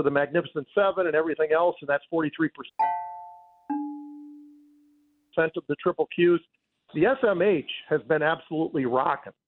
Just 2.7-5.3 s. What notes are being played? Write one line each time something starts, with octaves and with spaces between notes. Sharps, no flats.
C#5 F5 F#5 A5
D4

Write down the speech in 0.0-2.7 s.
the Magnificent Seven and everything else, and that's 43%